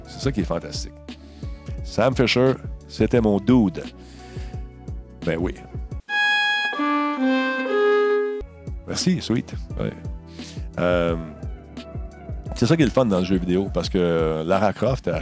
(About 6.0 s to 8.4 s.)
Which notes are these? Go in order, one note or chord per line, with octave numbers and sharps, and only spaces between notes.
G#5
D4
C4 C5
G#4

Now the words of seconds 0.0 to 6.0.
C'est ça qui est fantastique. Sam Fisher, c'était mon dude. Ben oui.